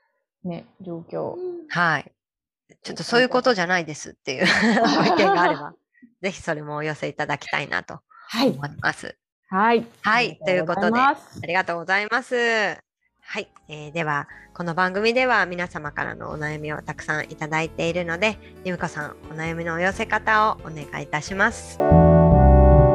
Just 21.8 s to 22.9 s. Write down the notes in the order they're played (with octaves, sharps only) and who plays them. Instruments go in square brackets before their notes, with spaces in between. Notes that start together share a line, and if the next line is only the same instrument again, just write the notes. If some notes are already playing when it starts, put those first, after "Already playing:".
Already playing: [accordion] D3 A3 D4 F#4
[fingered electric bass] E2 E3
[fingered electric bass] C2 C3 [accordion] G3 D4 F#4
[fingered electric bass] D3
C3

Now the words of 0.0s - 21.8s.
ね、状況。はい。ちょっとそういうことじゃないですっていうご意見があれば、ぜひそれもお寄せいただきたいなとはい。思います。はい。はいありがござますありがとうございます。はい、えーでは、この番組では皆様からのお悩みをたくさんいただいているので、ゆみこさん、お悩みのお寄せ方をお願いいたします。